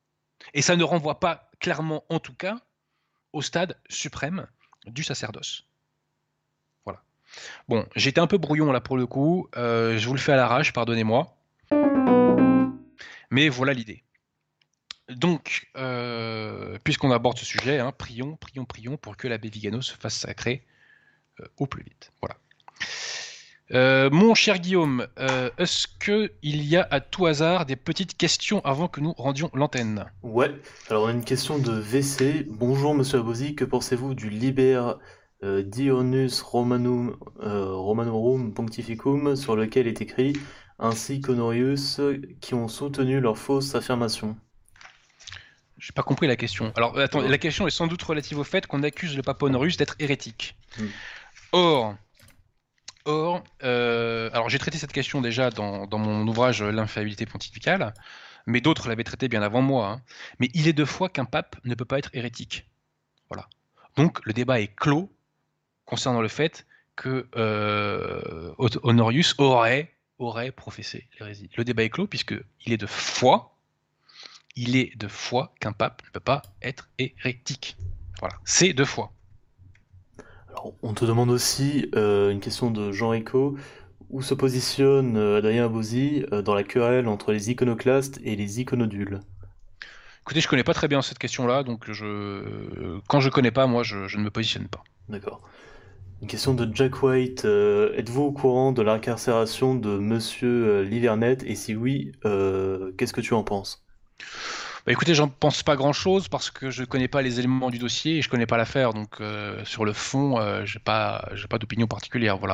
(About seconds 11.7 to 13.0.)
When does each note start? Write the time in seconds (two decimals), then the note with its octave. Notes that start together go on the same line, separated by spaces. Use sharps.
11.71 D4
11.83 C#4
11.95 C4
12.07 B1 B3
12.27 B1
12.38 C4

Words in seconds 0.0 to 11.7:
Et ça ne renvoie pas clairement, en tout cas, au stade suprême du sacerdoce. Voilà. Bon, j'étais un peu brouillon là pour le coup, euh, je vous le fais à l'arrache, pardonnez-moi,